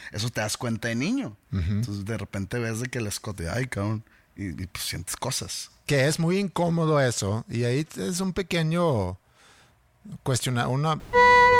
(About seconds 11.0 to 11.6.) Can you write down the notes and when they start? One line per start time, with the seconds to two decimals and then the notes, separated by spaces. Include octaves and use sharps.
11.14 B4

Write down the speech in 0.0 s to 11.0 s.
Eso te das cuenta de niño. Entonces de repente ves de que el escote, ay, cabrón, y, y, pues sientes cosas. Que es muy incómodo eso. Y ahí es un pequeño cuestiona, una,